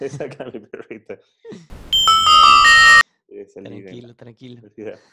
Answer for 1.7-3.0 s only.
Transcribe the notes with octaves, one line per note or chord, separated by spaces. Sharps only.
G7
E6
D#6
D6
A#6
A#6